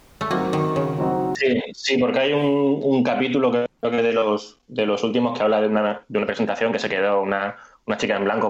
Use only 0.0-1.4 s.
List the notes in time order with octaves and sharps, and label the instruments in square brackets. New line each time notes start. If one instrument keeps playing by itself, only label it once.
[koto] A3
[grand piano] F#3 C4 D#4 F#4 [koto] A#3
[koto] D#3
C#3
[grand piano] F#3 C4 D#4 F#4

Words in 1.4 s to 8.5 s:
Sí, sí, porque hay un, un capítulo que creo que de los, de los últimos que habla de una, de una presentación que se quedó una, una chica en blanco